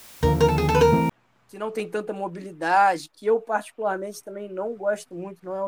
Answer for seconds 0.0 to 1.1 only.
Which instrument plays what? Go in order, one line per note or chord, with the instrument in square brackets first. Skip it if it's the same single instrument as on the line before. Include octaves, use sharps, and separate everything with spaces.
[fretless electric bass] D#2 D3 F3 [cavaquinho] A#4
[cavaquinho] A#4
A4
G#4
A4
B4
A#4
[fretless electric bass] E3 A3 C4